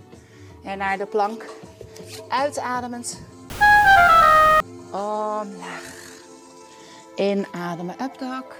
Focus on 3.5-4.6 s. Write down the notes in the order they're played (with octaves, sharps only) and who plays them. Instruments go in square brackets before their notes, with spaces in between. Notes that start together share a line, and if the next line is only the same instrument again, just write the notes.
[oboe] G#5
G5
F5
E5
D#5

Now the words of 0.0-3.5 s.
En naar de plank. Uitademend.